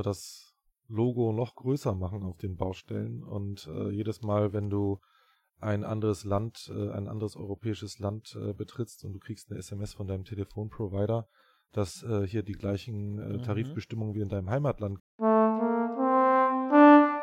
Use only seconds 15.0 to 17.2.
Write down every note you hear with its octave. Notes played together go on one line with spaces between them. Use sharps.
A3
A#3
C4
D4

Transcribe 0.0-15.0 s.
wir das Logo noch größer machen auf den Baustellen und äh, jedes Mal, wenn du ein anderes Land, äh, ein anderes europäisches Land äh, betrittst und du kriegst eine SMS von deinem Telefonprovider, dass äh, hier die gleichen äh, mhm. Tarifbestimmungen wie in deinem Heimatland